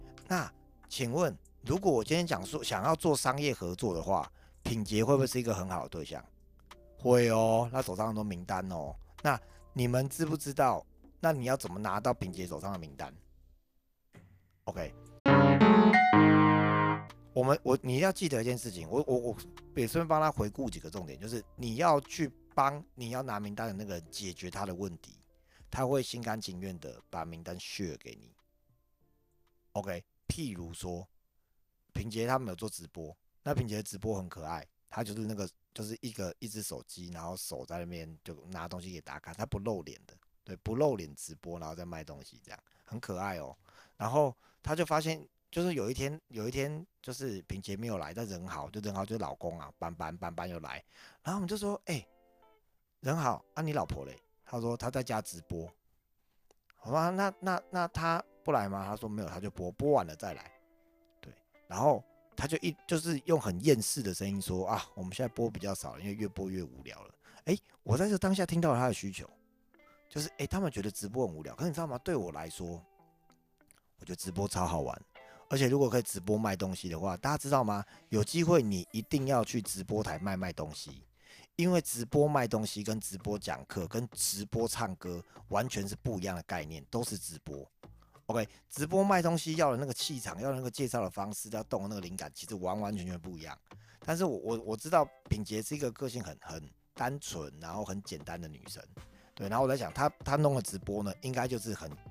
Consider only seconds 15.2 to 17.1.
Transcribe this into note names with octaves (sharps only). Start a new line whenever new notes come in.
G2 C#3 C#4
F#3 G#3 A3
F#5 A#6 C7
G#2 D#3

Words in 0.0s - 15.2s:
那请问如果我今天讲说想要做商业合作的话，品杰会不会是一个很好的对象？会哦，他手上很多名单哦。那你们知不知道？那你要怎么拿到品杰手上的名单？OK，